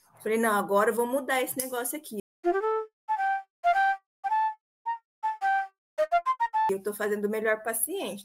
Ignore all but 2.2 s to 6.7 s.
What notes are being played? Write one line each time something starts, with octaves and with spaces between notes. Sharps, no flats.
F4
G4
A4
A5
G5
F5
G5
G5
A5
A#5
A5
G5
D#5
F5
C6
A#5
A5